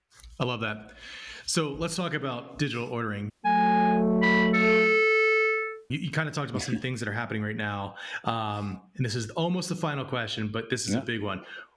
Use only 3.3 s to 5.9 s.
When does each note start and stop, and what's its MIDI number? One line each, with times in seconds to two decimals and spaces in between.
3.45 4.99 54
3.45 4.99 57
3.45 4.00 80
4.23 4.46 83
4.54 5.81 69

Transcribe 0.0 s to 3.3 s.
I love that. So let's talk about digital ordering.